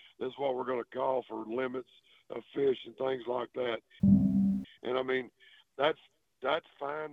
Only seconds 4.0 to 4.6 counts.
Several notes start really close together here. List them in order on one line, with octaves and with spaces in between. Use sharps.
G3 C#4 C4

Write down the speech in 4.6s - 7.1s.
And I mean, that's that's fine.